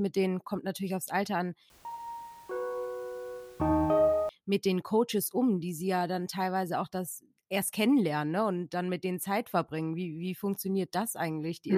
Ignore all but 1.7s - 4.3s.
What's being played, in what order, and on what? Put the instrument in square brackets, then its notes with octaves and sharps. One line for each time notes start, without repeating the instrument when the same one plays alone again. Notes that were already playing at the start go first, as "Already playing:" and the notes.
[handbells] A#5
F#4 B4
[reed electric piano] D#2 D#4 [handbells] G5 A5 C#6
[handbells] G#4 [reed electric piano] D#5